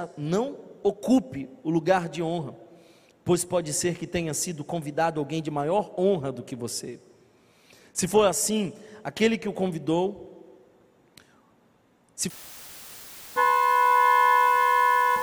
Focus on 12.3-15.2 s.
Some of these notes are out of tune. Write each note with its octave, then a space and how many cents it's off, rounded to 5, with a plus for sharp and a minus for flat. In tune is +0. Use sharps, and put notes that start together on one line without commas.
B4 +0 A5 -25 C6 +20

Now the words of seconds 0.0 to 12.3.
não ocupe o lugar de honra, pois pode ser que tenha sido convidado alguém de maior honra do que você. Se for assim, aquele que o convidou, se